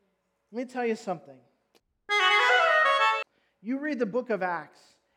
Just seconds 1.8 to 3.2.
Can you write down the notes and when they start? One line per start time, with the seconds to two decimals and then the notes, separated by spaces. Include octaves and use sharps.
2.10 G#4
2.20 F#4
2.30 G#4
2.40 B4
2.50 F#5
2.60 E5
2.70 D#5
2.85 C#5
3.00 A4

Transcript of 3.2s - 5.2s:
You read the book of Acts